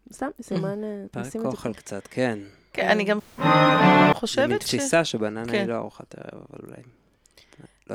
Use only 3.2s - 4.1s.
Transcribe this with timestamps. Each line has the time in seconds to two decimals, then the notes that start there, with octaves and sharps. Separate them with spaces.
3.39 D#3 C4 D4 D#6
3.77 D3 F#3 A3 C4 D4